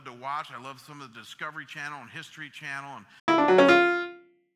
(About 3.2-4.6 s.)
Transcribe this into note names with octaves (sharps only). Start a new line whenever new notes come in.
E4
D4
F#3
C#4
F4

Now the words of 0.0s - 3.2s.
to watch. I love some of the Discovery Channel and History Channel and